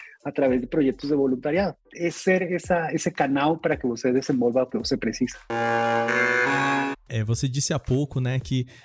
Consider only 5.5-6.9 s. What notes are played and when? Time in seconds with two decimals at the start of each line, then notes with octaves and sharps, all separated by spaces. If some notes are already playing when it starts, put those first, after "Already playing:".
Already playing: A#2
6.08 B2
6.46 C#3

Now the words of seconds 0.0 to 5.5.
através de projetos de voluntariado. É ser essa, esse canal para que você desenvolva o que você precisa.